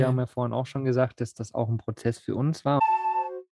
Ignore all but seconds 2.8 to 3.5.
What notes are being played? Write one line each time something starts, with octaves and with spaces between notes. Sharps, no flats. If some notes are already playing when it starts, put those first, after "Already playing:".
Already playing: A5
F#4
C5